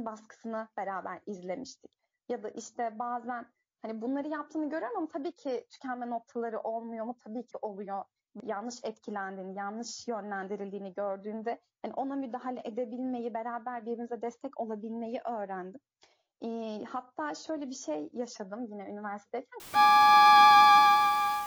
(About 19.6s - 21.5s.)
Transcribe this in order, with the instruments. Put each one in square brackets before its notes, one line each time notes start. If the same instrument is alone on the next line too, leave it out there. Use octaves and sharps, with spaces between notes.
[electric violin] G#5 D6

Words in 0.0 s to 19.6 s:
baskısını beraber izlemiştik. Ya da işte bazen hani bunları yaptığını görüyorum ama tabii ki tükenme noktaları olmuyor mu? Tabii ki oluyor yanlış etkilendiğini, yanlış yönlendirildiğini gördüğünde yani ona müdahale edebilmeyi, beraber birbirimize destek olabilmeyi öğrendim. E, hatta şöyle bir şey yaşadım yine üniversitedeyken.